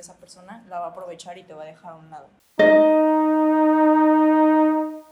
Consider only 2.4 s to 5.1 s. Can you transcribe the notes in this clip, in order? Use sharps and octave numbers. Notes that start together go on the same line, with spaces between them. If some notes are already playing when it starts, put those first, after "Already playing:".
D#4 D#5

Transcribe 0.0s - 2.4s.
esa persona, la va a aprovechar y te va a dejar a un lado.